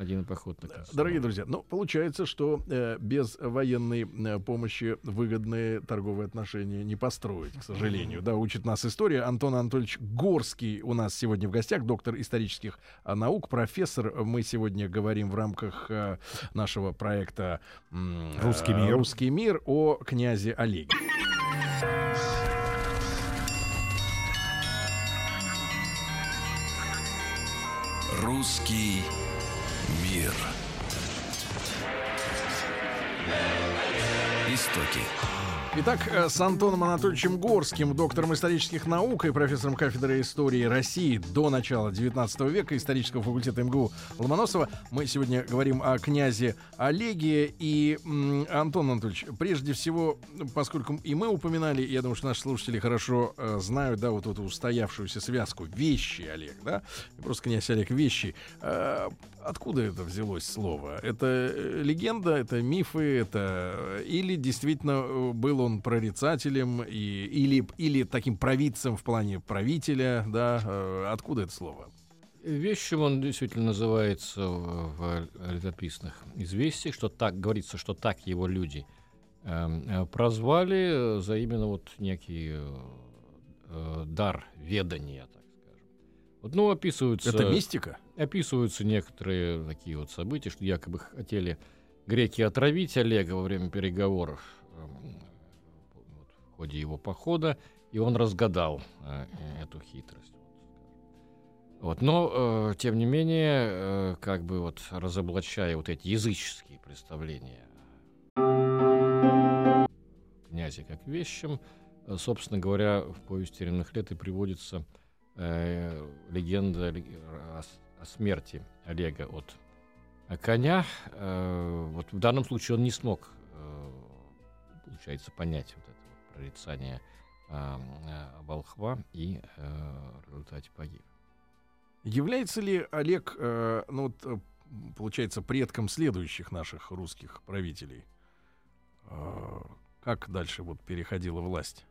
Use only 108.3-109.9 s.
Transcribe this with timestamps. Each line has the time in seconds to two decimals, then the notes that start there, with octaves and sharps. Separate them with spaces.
108.36 C3
108.79 C3
109.22 C4
109.65 C4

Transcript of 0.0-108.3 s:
один поход. На Дорогие друзья, ну, получается, что э, без военной э, помощи выгодные торговые отношения не построить, к сожалению. Да, учит нас история. Антон Анатольевич Горский у нас сегодня в гостях, доктор исторических э, наук, профессор. Мы сегодня говорим в рамках э, нашего проекта э, «Русский мир». «Русский мир» о князе Олеге. Русский мир. Истоки. Итак, э, с Антоном Анатольевичем Горским, доктором исторических наук и профессором кафедры истории России до начала 19 века исторического факультета МГУ Ломоносова, мы сегодня говорим о князе Олеге. И, Антон Анатольевич, прежде всего, поскольку и мы упоминали, я думаю, что наши слушатели хорошо э, знают, да, вот эту устоявшуюся связку «Вещи Олег», да, просто князь Олег «Вещи». Э, откуда это взялось слово? Это э, легенда, это мифы, это... э, Или действительно э, был он прорицателем, и, или, или таким провидцем в плане правителя, да? Откуда это слово? Вещим он действительно называется в, летописных известиях, что так говорится, что так его люди эм, э, прозвали за именно вот некий э, дар ведания, так. Вот, ну, описываются, Это мистика? описываются некоторые такие вот события, что якобы хотели греки отравить Олега во время переговоров эм, в ходе его похода, и он разгадал э, эту хитрость. Вот, но, э, тем не менее, э, как бы вот разоблачая вот эти языческие представления